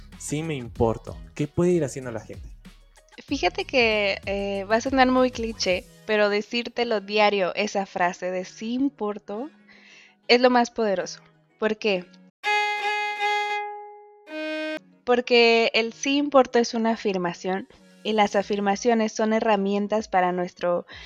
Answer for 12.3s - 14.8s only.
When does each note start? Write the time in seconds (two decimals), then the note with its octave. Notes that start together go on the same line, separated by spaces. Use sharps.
12.44 G#4
12.81 G#4
13.19 G#4
14.29 D#4